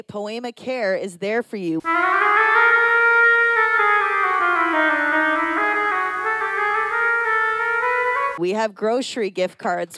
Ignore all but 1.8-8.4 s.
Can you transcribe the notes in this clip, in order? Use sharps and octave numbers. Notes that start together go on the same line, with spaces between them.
E4
F4
F#4
G4
G#4
A4
A#4
A#4
A4
G#4
G4
F#4
F4
E4
D#4
D4
D#4
E4
G#4
G#4
F#4
A4
G4
G#4
A4
A#4
A4
A#4
B4
B4
C#5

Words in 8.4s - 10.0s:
We have grocery gift cards.